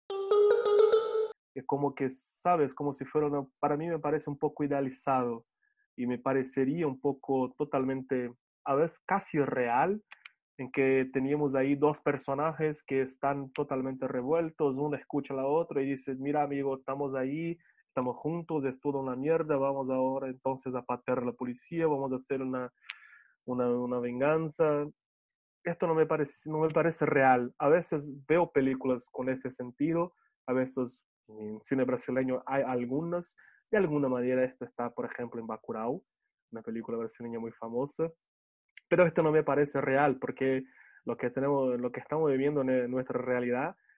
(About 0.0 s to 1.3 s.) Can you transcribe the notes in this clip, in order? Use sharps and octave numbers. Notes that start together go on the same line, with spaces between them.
G4
G#4
A#4
G#4
A4
A4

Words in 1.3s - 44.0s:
es como que, sabes, como si fuera, una, para mí me parece un poco idealizado y me parecería un poco totalmente, a veces casi real, en que teníamos ahí dos personajes que están totalmente revueltos, uno escucha a la otra y dice, mira amigo, estamos ahí, estamos juntos, es toda una mierda, vamos ahora entonces a patear la policía, vamos a hacer una, una, una venganza. Esto no me, parece, no me parece real. A veces veo películas con este sentido, a veces en cine brasileño hay algunas, de alguna manera esto está, por ejemplo, en Bacurau, una película brasileña muy famosa, pero esto no me parece real porque lo que tenemos, lo que estamos viviendo en nuestra realidad